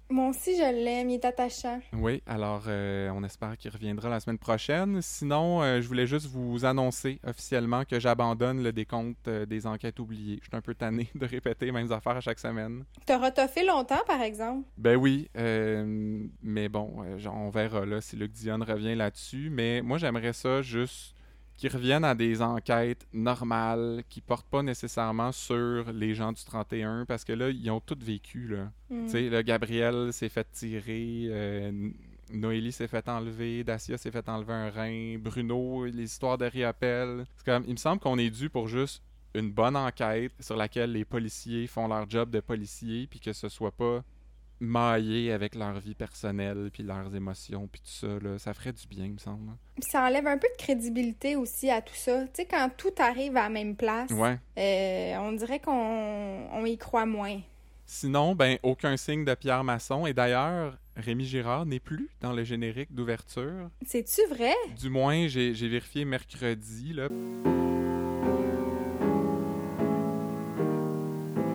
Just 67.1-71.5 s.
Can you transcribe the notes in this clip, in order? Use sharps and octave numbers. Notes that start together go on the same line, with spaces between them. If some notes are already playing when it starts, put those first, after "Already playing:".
Already playing: A#2 F#3 A#3
F2 C3 F3
E2 B2 G3 C4
G2 E3 G#3 C#4
A2 E3 G#3 C#4 E4
D#3 G3 A#3 D#4
A2 E3 G3 C4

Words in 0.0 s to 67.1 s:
Moi aussi, je l'aime. Il est attachant. Oui, alors euh, on espère qu'il reviendra la semaine prochaine. Sinon, euh, je voulais juste vous annoncer officiellement que j'abandonne le décompte euh, des enquêtes oubliées. Je suis un peu tanné de répéter les mêmes affaires à chaque semaine. T'auras toffé longtemps, par exemple? Ben oui, mais bon, on verra là si Luc Dion revient là-dessus. Mais moi, j'aimerais ça juste qui reviennent à des enquêtes normales, qui portent pas nécessairement sur les gens du 31, parce que là, ils ont tout vécu, là. Mm. Tu sais, là, Gabriel s'est fait tirer, euh, Noélie s'est fait enlever, Dacia s'est fait enlever un rein, Bruno, les histoires de Riappel. Comme, il me semble qu'on est dû pour juste une bonne enquête sur laquelle les policiers font leur job de policiers, puis que ce soit pas maillés avec leur vie personnelle, puis leurs émotions, puis tout ça, là, ça ferait du bien, il me semble. Puis ça enlève un peu de crédibilité aussi à tout ça. Tu sais, quand tout arrive à la même place, ouais. Euh, on dirait qu'on on y croit moins. Sinon, ben, aucun signe de Pierre Masson. Et d'ailleurs, Rémi Girard n'est plus dans le générique d'ouverture. C'est-tu vrai? Du moins, j'ai vérifié mercredi, là.